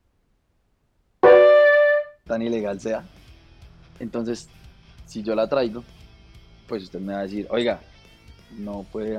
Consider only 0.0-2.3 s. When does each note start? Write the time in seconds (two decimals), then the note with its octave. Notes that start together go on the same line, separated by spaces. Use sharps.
1.23 F#4 B4 D5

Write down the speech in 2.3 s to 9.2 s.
tan ilegal sea. Entonces, si yo la traigo, pues usted me va a decir, oiga, no puede